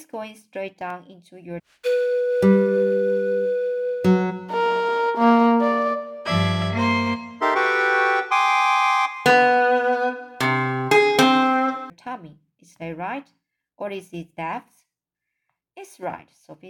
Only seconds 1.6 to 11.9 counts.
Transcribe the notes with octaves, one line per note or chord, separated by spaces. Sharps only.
B4
G3
F#3
A#4
A#3
D5
G2 F3 D5 E5 G#6
A#3 C5 C6
D#4 G4 A4 A#4 E5 C6
F#4 G4 A4 B4 G5 C#6
G5 G#5 C6 D6 D#6
B3
C3
G#4
C4